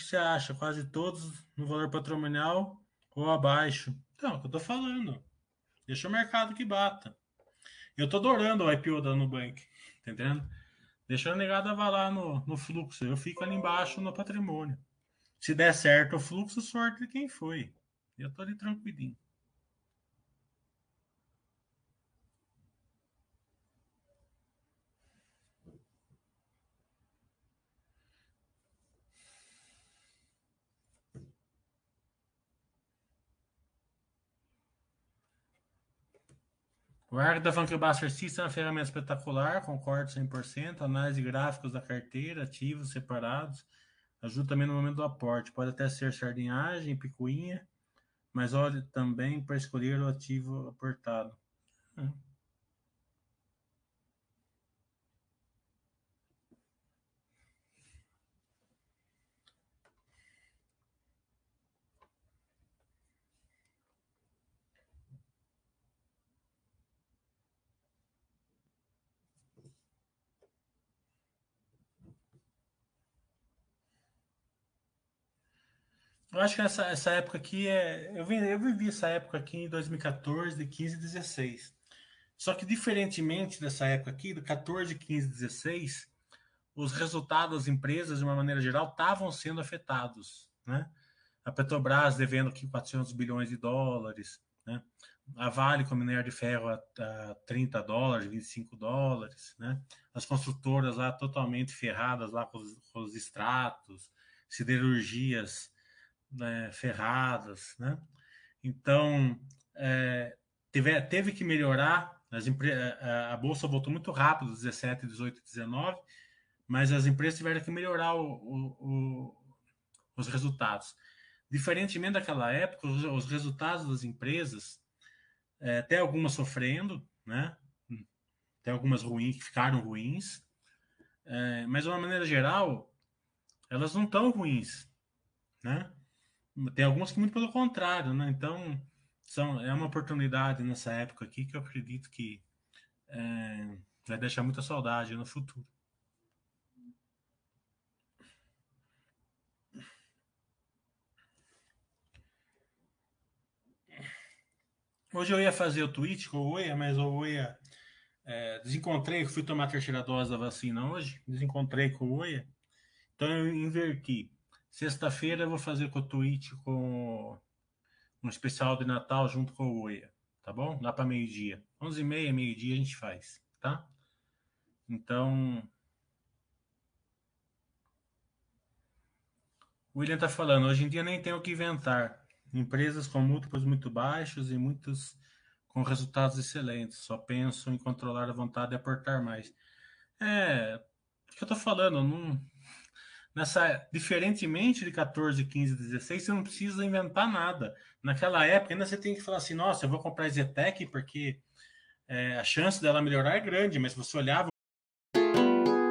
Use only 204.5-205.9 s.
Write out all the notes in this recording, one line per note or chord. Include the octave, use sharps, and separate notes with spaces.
A3 F4 G#4
G3 B3
G#4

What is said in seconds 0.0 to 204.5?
que você acha? Quase todos no valor patrimonial ou abaixo. Então, é o que eu estou falando. Deixa o mercado que bata. Eu tô adorando o IPO da Nubank, tá entendendo? Deixa a negada vai lá no, no fluxo, eu fico ali embaixo no patrimônio. Se der certo o fluxo, sorte de quem foi. Eu tô ali tranquilinho. O Arco está falando que o Buster System é uma ferramenta espetacular, concordo 100%. Análise gráficos da carteira, ativos separados. Ajuda também no momento do aporte. Pode até ser sardinhagem, picuinha, mas olhe também para escolher o ativo aportado. Eu acho que essa, essa época aqui é. Eu, vi, eu vivi essa época aqui em 2014, de 15 e 16. Só que, diferentemente dessa época aqui, do 14, 15 e 16, os resultados das empresas, de uma maneira geral, estavam sendo afetados. Né? A Petrobras devendo aqui 400 bilhões de dólares, né? a Vale com minério de ferro a, a 30 dólares, 25 dólares, né? as construtoras lá totalmente ferradas lá com os, com os extratos, siderurgias né, ferradas, né? Então, é, teve, teve que melhorar, as a, a bolsa voltou muito rápido, 17, 18, 19, mas as empresas tiveram que melhorar o, o, o, os resultados. Diferentemente daquela época, os, os resultados das empresas, é, tem algumas sofrendo, né? Tem algumas ruins que ficaram ruins, é, mas de uma maneira geral, elas não estão ruins, né? Tem algumas que muito pelo contrário, né? Então, são, é uma oportunidade nessa época aqui que eu acredito que é, vai deixar muita saudade no futuro. Hoje eu ia fazer o tweet com o Oia, mas o Oia é, desencontrei, fui tomar a terceira dose da vacina hoje, desencontrei com o Oia, então eu inverti. Sexta-feira eu vou fazer o tweet com um especial de Natal junto com o Oia, tá bom? Lá para meio-dia. 11h30, meio-dia a gente faz, tá? Então. O William tá falando, hoje em dia nem tem o que inventar. Empresas com múltiplos muito baixos e muitos com resultados excelentes. Só pensam em controlar a vontade de aportar mais. É, o que eu tô falando, não, nessa, diferentemente de 14, 15, 16, você não precisa inventar nada. Naquela época, ainda você tem que falar assim: nossa, eu vou comprar a Zetec porque é, a chance dela melhorar é grande, mas se você olhava